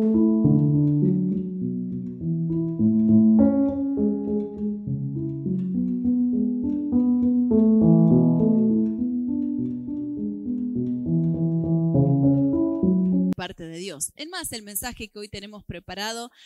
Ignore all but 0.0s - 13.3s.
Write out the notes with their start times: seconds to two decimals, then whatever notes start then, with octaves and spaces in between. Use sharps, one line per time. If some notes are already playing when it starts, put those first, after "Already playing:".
Already playing: A3
0.14 E4
0.44 D3
0.73 D4
1.02 F#3
1.32 F#3
1.61 B2
1.91 B2
2.21 E3
2.49 E4
2.79 A2
3.09 A2
3.39 C#4
3.69 C#4
3.97 G#3
4.27 G#3
4.57 G#3
4.87 C#3
5.15 E4
5.46 F#3
5.74 B3
6.04 B3
6.33 G#3
6.63 D4
6.92 B3
7.22 B3
7.51 A3
7.81 E3
8.10 B2
8.40 A3
8.69 E4
8.98 B3
9.28 D4
9.58 B2
9.87 D4
10.17 G#3
10.46 B3
10.75 B2
11.06 E3
11.34 E3
11.64 E3
11.94 C#3
12.23 C#4
12.53 E4
12.83 F#3
13.12 C#4